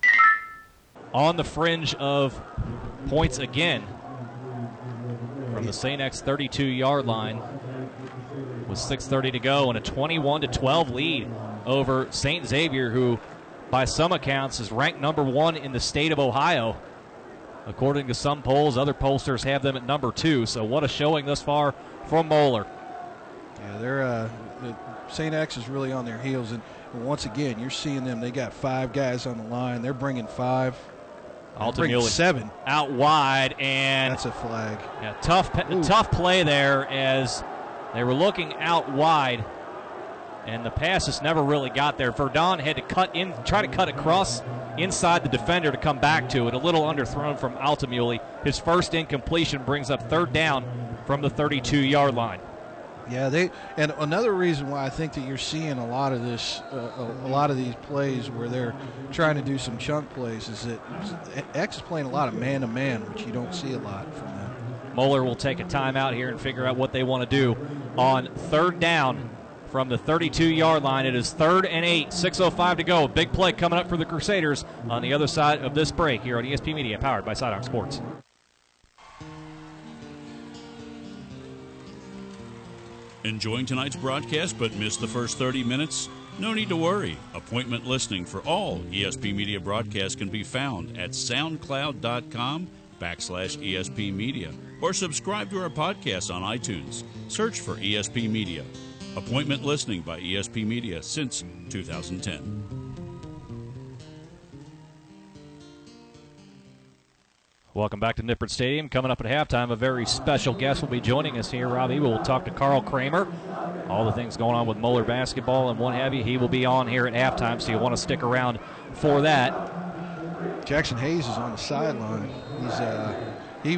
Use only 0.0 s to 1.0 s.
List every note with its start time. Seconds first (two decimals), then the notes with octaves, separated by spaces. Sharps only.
0.03 B6
0.08 A#6
0.13 C7
0.19 E6
0.24 A6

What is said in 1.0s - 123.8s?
on the fringe of points again from the St. X 32 yard line with 6:30 to go and a 21 to 12 lead over St. Xavier, who, by some accounts, is ranked number one in the state of Ohio. According to some polls, other pollsters have them at number two. So what a showing thus far from Moeller. Yeah, they're uh, St. X is really on their heels, and once again, you're seeing them. They got five guys on the line. They're bringing five. Ultimately seven. out wide and That's a flag. Yeah, tough, Ooh. tough play there as they were looking out wide, and the pass just never really got there. Verdon had to cut in, try to cut across inside the defender to come back to it. A little underthrown from Altamuli. His first incompletion brings up third down from the 32-yard line. Yeah, they and another reason why I think that you're seeing a lot of this, uh, a, a lot of these plays where they're trying to do some chunk plays is that X is playing a lot of man to man, which you don't see a lot from them. Moeller will take a timeout here and figure out what they want to do on third down from the 32 yard line. It is third and eight, 6.05 to go. Big play coming up for the Crusaders on the other side of this break here on ESP Media, powered by Sidearm Sports. Enjoying tonight's broadcast but missed the first 30 minutes? No need to worry. Appointment listening for all ESP Media broadcasts can be found at soundcloud.com backslash ESP Media or subscribe to our podcast on iTunes. Search for ESP Media. Appointment listening by ESP Media since 2010. Welcome back to Nippert Stadium. Coming up at halftime, a very special guest will be joining us here. Robbie will talk to Carl Kremer. All the things going on with Moeller basketball and what have you. He will be on here at halftime, so you'll want to stick around for that. Jaxson Hayes is on the sideline. He's uh, he